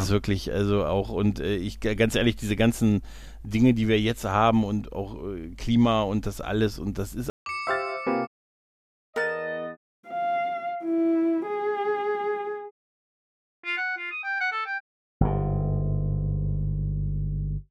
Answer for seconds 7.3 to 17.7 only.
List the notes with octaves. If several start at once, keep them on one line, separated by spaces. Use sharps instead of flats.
D6 C#7 E7
G4 C5 E5 F5 E6 F6 A6
C3 A#3 F4 G4 B4 F5 G#5
E2 B3 A#4 D#5 A5
F5
E4
G#4
F4
F#5
F4
D#6
G5
F#5
A4
G5
G1 G#2